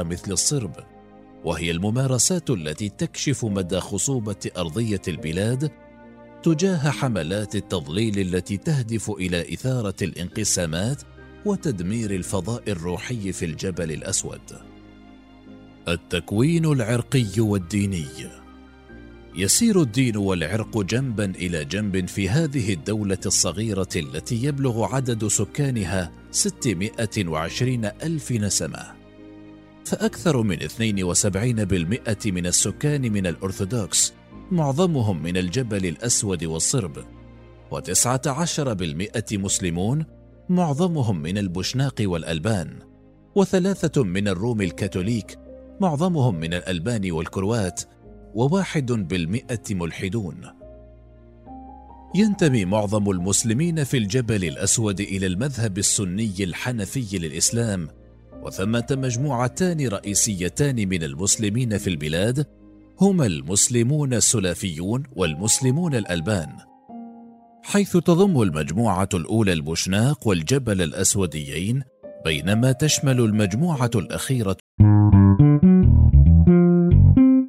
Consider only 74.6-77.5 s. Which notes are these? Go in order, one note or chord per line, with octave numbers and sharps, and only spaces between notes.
G#2
G2
D3
F#3
D#1
C#2
E2
F3
F#1
C4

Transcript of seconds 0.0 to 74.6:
مثل الصرب. وهي الممارسات التي تكشف مدى خصوبة أرضية البلاد تجاه حملات التضليل التي تهدف إلى إثارة الانقسامات وتدمير الفضاء الروحي في الجبل الأسود. التكوين العرقي والديني يسير الدين والعرق جنبا إلى جنب في هذه الدولة الصغيرة التي يبلغ عدد سكانها 620 ألف نسمة. فأكثر من 72% من السكان من الأرثوذكس معظمهم من الجبل الأسود والصرب. و19% مسلمون معظمهم من البوشناق والألبان. وثلاثة من الروم الكاثوليك معظمهم من الألبان والكروات. وواحد بالمئة ملحدون. ينتمي معظم المسلمين في الجبل الأسود إلى المذهب السني الحنفي للإسلام وثمة مجموعتان رئيسيتان من المسلمين في البلاد هما المسلمون السلافيون والمسلمون الألبان. حيث تضم المجموعة الأولى البوشناق والجبل الأسوديين بينما تشمل المجموعة الأخيرة